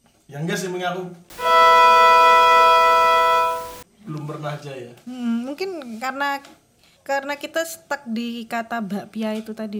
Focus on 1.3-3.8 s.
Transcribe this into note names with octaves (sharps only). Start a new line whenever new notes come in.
B4 E5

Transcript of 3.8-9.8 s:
belum pernah aja ya. Hmm, mungkin karena karena kita stuck di kata bakpia itu tadi.